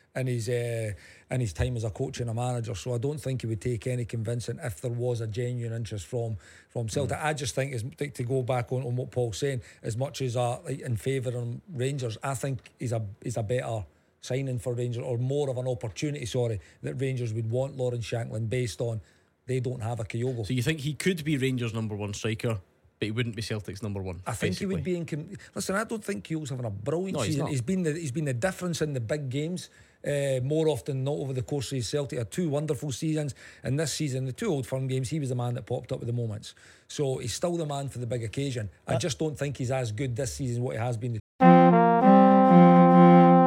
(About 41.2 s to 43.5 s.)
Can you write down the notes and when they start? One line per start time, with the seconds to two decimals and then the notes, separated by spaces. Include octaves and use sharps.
41.41 F3 C4
41.71 A#3
42.02 G3 C4
42.47 F3
42.92 F3